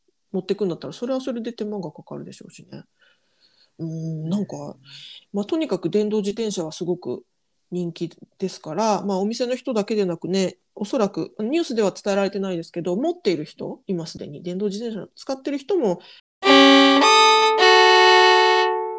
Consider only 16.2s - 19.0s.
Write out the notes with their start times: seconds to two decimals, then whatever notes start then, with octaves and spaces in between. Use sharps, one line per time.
16.43 C#4 G4
17.00 A4 D#6
17.59 F#4 A4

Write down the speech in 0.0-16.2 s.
持ってくんだったらそれはそれで手間がかかるでしょうしね。うん、なんか、まあ、とにかく電動自転車はすごく人気ですから、まあ、お店の人だけでなくね、おそらくニュースでは伝えられてないですけど、持っている人、今すでに電動自転車使ってる人も、